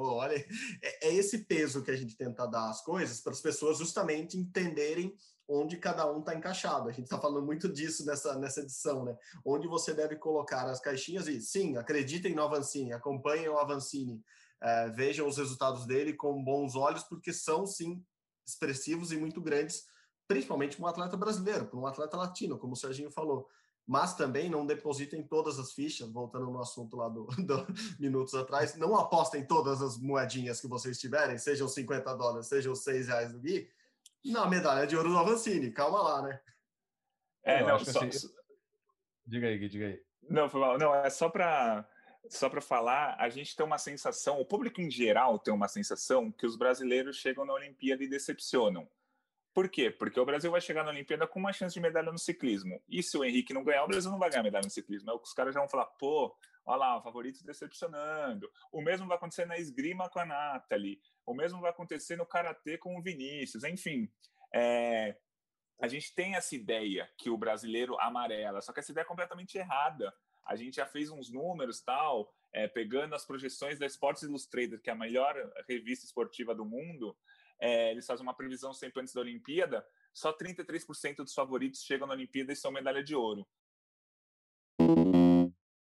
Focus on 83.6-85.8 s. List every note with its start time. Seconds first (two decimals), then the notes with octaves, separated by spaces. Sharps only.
84.79 E2
84.88 E3
84.96 E2
85.05 F#2
85.13 F2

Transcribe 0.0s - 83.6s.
Olha, é, é esse peso que a gente tenta dar às coisas para as pessoas justamente entenderem onde cada um está encaixado. A gente está falando muito disso nessa, nessa edição, né? Onde você deve colocar as caixinhas e, sim, acreditem no Avancini, acompanhem o Avancini, é, vejam os resultados dele com bons olhos, porque são, sim, expressivos e muito grandes, principalmente para um atleta brasileiro, para um atleta latino, como o Serginho falou. Mas também não depositem todas as fichas, voltando no assunto lá do, do minutos atrás, não apostem todas as moedinhas que vocês tiverem, sejam 50 dólares, sejam 6 reais do Gui, na medalha de ouro do Avancini. Calma lá, né? É, não, só... assim... Diga aí, Gui, diga aí. Não, foi mal. Não, é só para só para falar, a gente tem uma sensação, o público em geral tem uma sensação que os brasileiros chegam na Olimpíada e decepcionam. Por quê? Porque o Brasil vai chegar na Olimpíada com uma chance de medalha no ciclismo. E se o Henrique não ganhar, o Brasil não vai ganhar medalha no ciclismo. É o que os caras já vão falar, pô, olha lá, o favorito decepcionando. O mesmo vai acontecer na esgrima com a Nathalie. O mesmo vai acontecer no karatê com o Vinícius. Enfim, é, a gente tem essa ideia que o brasileiro amarela, só que essa ideia é completamente errada. A gente já fez uns números tal, é, pegando as projeções da Sports Illustrated, que é a melhor revista esportiva do mundo. É, eles fazem uma previsão sempre antes da Olimpíada. Só 33% dos favoritos chegam na Olimpíada e são medalha de ouro.